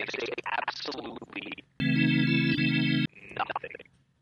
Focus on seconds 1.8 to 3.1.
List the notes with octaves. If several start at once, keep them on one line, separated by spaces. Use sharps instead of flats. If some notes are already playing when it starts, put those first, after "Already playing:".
Already playing: C#3 E3 A3 C4
D#4
E4
D4
C#3 E3 A3 C4 D#4